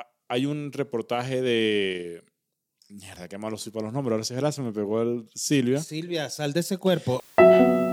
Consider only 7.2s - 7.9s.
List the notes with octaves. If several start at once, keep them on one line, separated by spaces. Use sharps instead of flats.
F#3 E5
B3